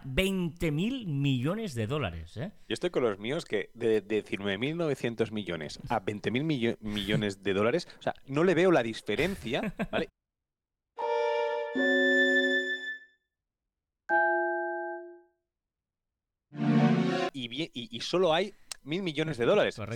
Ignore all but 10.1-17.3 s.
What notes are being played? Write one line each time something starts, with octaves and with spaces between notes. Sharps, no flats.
A#4 B4 D5 A5 A#5
C4 F#4 C#5 A6
F4 E5 G#5 G6
D3 F3 A3 A#3 F#4
C4 F4 F#4 C#5